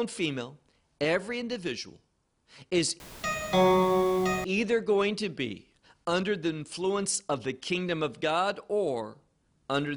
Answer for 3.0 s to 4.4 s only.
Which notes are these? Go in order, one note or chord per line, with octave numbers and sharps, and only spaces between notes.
D#5
F#3
D#5